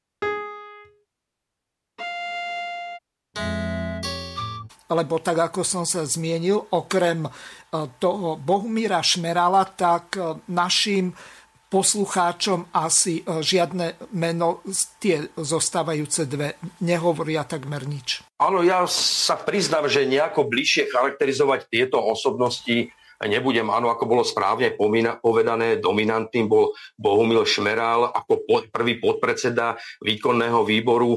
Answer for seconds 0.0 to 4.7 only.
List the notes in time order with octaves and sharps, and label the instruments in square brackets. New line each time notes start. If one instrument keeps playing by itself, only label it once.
[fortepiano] G#4
[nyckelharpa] F5
[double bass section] F2 [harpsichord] G#3 [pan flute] E5
[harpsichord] G4 C#5
[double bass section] A2 [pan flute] D6